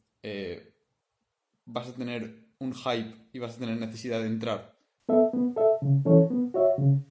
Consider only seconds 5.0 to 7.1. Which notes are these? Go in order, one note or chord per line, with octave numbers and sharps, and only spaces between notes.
B3 A4 E5
B3
A4 E5
C#3
E3 C#4 A4 C#5
B3
F#4 C#5 E5
C#3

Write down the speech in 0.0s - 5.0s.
eh, vas a tener un hype y vas a tener necesidad de entrar